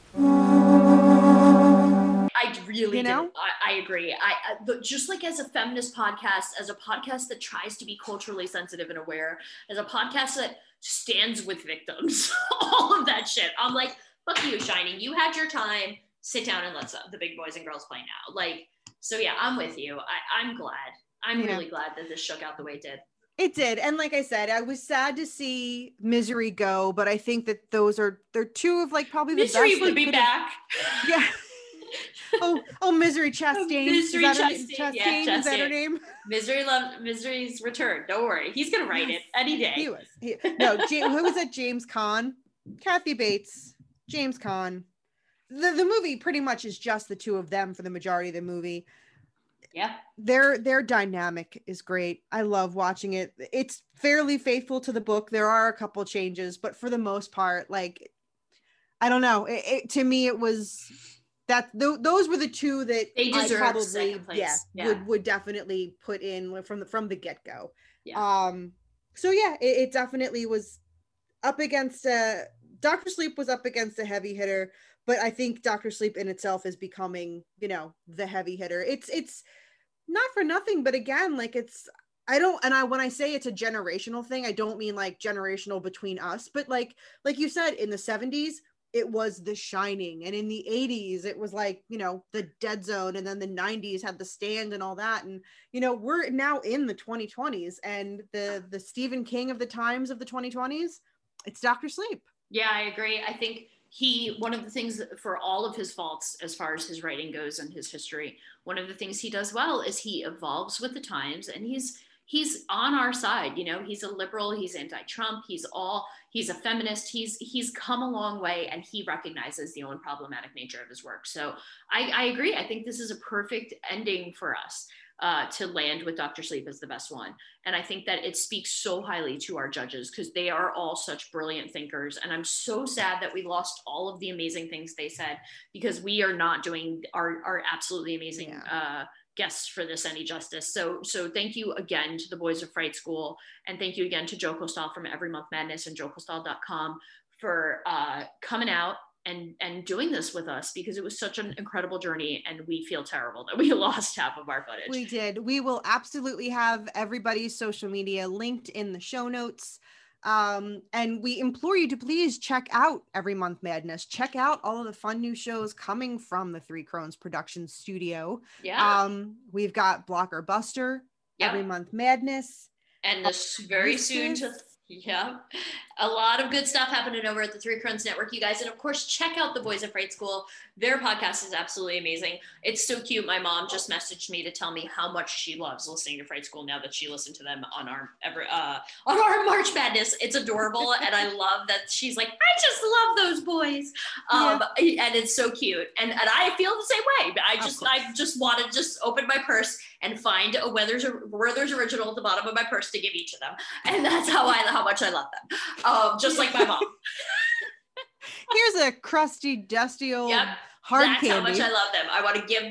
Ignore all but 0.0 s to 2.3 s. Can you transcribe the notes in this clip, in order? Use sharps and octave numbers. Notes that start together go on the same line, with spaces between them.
G3 B3 C#4